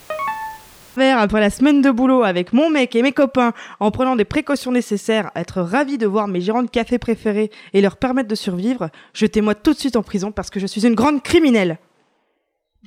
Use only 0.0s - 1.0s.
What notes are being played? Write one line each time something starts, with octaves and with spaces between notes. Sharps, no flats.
D#5
C#6
A5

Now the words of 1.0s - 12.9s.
verre après la semaine de boulot avec mon mec et mes copains, en prenant des précautions nécessaires, être ravi de voir mes gérants de café préférés et leur permettre de survivre, jetez-moi tout de suite en prison parce que je suis une grande criminelle.